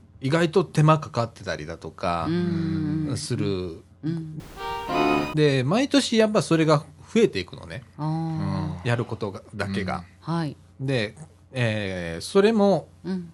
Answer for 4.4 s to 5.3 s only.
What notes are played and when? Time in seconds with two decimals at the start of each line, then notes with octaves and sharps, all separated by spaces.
4.57 G4 A#4
4.89 D2 C4 D#4 F4 B5 D#6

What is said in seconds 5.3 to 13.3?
で、毎年やっぱそれが増えていくのね。あやることがだけが。あ。はい。で、えーそれもうん。